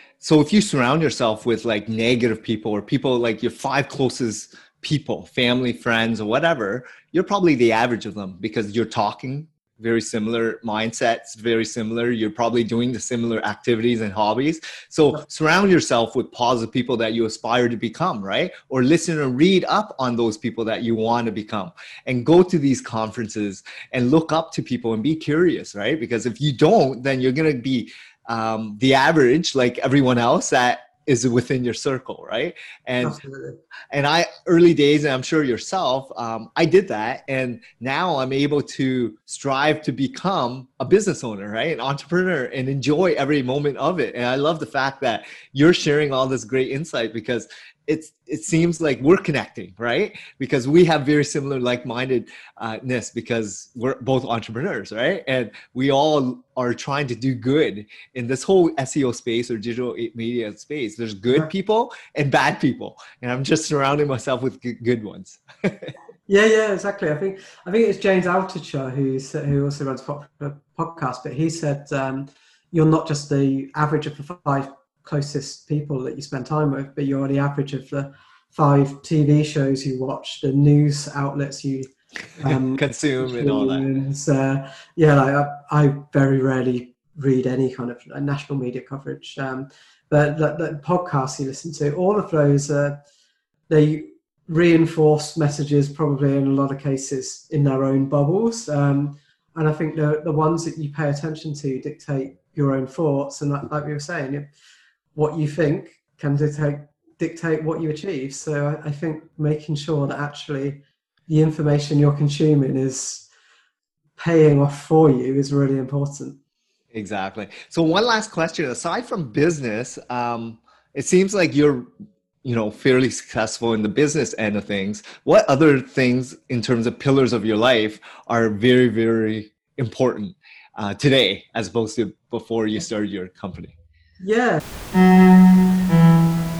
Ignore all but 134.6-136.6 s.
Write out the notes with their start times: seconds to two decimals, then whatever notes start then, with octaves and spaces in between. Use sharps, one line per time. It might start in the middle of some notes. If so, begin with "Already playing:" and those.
134.94 F#3
135.90 E3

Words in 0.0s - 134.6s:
so if you surround yourself with like negative people or people like your five closest people, family, friends, or whatever, you're probably the average of them because you're talking very similar mindsets, very similar. You're probably doing the similar activities and hobbies. So surround yourself with positive people that you aspire to become, right? Or listen and read up on those people that you want to become and go to these conferences and look up to people and be curious, right? Because if you don't, then you're going to be um, the average like everyone else that is within your circle right? And Absolutely. and i early days and i'm sure yourself um, i did that and now i'm able to strive to become a business owner right? An entrepreneur and enjoy every moment of it. And i love the fact that you're sharing all this great insight because it's it seems like we're connecting right? Because we have very similar like-mindedness because we're both entrepreneurs right? And we all are trying to do good in this whole seo space or digital media space. There's good people and bad people and i'm just surrounding myself with good ones. Yeah yeah exactly. I think i think it's james altucher who's who also runs a podcast but he said um, you're not just the average of the five closest people that you spend time with, but you're the average of the five TV shows you watch, the news outlets you um, consume, and all that. Uh, yeah, like I, I, very rarely read any kind of national media coverage. Um, but the, the, podcasts you listen to, all of those, uh, they reinforce messages probably in a lot of cases in their own bubbles. Um, and I think the, the ones that you pay attention to dictate your own thoughts. And like, like we were saying, what you think can dictate dictate what you achieve. So I, I think making sure that actually the information you're consuming is paying off for you is really important. Exactly. So one last question: aside from business, um, it seems like you're, you know, fairly successful in the business end of things. What other things, in terms of pillars of your life, are very, very important uh, today, as opposed to before you started your company? Yeah,